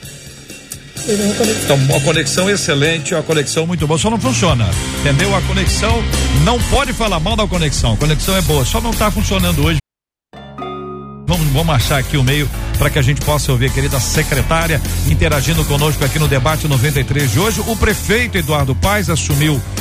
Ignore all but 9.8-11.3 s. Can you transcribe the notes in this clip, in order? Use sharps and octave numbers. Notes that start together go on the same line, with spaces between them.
C#2 D5 F5
C#4 F#4 F5 D#6